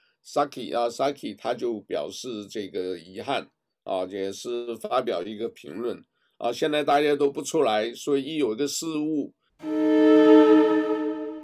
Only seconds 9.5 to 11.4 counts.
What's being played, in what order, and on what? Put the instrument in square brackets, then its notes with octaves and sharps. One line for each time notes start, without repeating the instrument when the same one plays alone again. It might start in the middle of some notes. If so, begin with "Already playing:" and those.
[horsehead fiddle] D#4 A4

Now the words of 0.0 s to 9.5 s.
Saki 啊，Saki 他就表示这个遗憾 啊，也是发表一个评论。啊，现在大家都不出来，所以一有一个事物